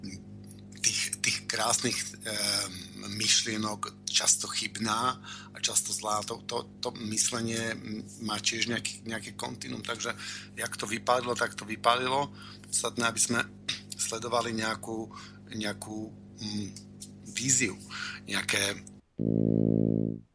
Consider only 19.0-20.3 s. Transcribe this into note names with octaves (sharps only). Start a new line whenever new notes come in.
A1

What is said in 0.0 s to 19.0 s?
tých, tých krásnych e, myšlienok často chybná a často zlá. To, to, to myslenie má tiež nejaký, nejaký kontinuum, takže jak to vypálilo, tak to vypálilo podstatné, aby sme sledovali nejakú, nejakú mm, víziu, nejaké,